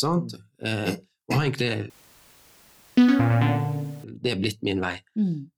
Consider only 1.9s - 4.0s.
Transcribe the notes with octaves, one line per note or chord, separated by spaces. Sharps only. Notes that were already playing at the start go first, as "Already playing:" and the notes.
B3
C#4
A#2
A#2
D3